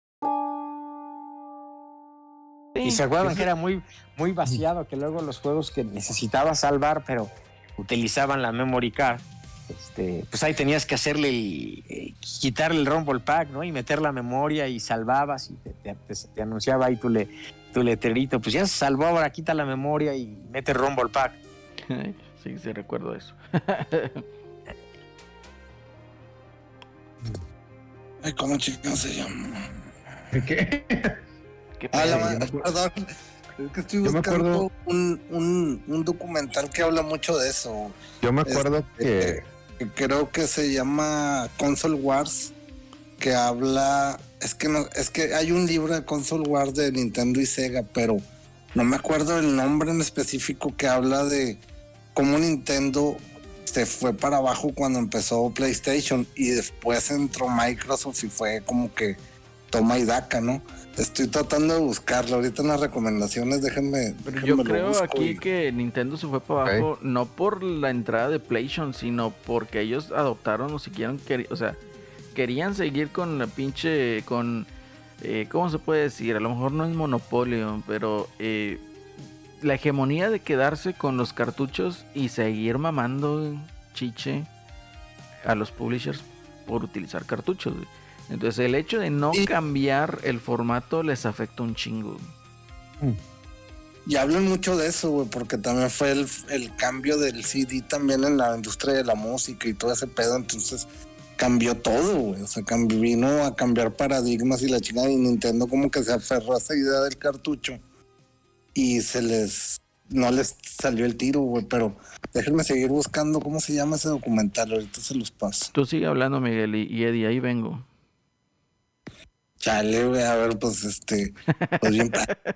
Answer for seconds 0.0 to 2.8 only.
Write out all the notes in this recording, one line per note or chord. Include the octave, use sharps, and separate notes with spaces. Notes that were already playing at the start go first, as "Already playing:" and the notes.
D4 G#5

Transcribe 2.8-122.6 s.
Y se acuerdan que era muy, muy vaciado, que luego los juegos que necesitaba salvar, pero utilizaban la memory card, este, pues ahí tenías que hacerle, el- eh, quitarle el rumble pack, ¿no? Y meter la memoria y salvabas y te, te- te- te anunciaba ahí tu, le, tu letrerito, pues ya se salvó, ahora quita la memoria y mete el rumble pack. sí, sí, recuerdo eso. Ay, ¿cómo chicos se llama? ¿Qué? ¿Qué Ah, la perdón. Es que estoy Yo me buscando acuerdo- un, un, un documental que habla mucho de eso. Yo me acuerdo que Este, que creo que se llama Console Wars, que habla, es que no, es que hay un libro de Console Wars de Nintendo y Sega, pero no me acuerdo el nombre en específico que habla de cómo Nintendo se fue para abajo cuando empezó PlayStation y después entró Microsoft y fue como que toma y daca, ¿no? Estoy tratando de buscarlo. Ahorita en las recomendaciones, déjenme. Pero déjenme yo lo creo busco aquí y- que Nintendo se fue para abajo no por la entrada de PlayStation, sino porque ellos adoptaron o siguieron, queri- o sea, querían seguir con la pinche, con, eh, ¿cómo se puede decir? A lo mejor no es monopolio, pero eh, la hegemonía de quedarse con los cartuchos y seguir mamando chiche a los publishers por utilizar cartuchos. güey. Entonces el hecho de no cambiar el formato les afectó un chingo. güey. Y hablan mucho de eso, güey, porque también fue el, el cambio del CD también en la industria de la música y todo ese pedo. Entonces cambió todo, güey. O sea, vino a cambiar paradigmas y la chingada. Y Nintendo como que se aferró a esa idea del cartucho. Y se les. No les salió el tiro, güey. Pero déjenme seguir buscando cómo se llama ese documental. Ahorita se los paso. Tú sigue hablando, Miguel, y, y Eddie, ahí vengo. Chale, güey. A ver, pues este. Pues bien.